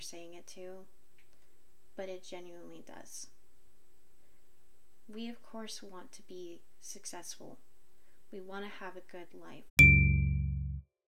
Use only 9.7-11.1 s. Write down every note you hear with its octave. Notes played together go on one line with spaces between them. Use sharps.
C#2 F#2 D7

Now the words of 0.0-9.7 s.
saying it to, but it genuinely does. We, of course, want to be successful. We want to have a good life.